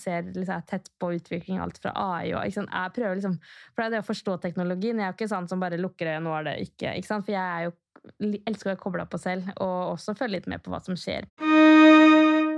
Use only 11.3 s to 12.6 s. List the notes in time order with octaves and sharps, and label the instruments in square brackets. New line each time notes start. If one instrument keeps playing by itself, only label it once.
[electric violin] D#4 D#5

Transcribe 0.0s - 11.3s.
Ser liksom, tett på utvikling alt fra AI. Og, liksom. Jeg prøver liksom, for det er det å forstå teknologien. Jeg er jo ikke sånn som bare lukker øynene, nå er det ikke. ikke sant? For jeg er jo elsker å være kobla på selv, og også følge litt med på hva som skjer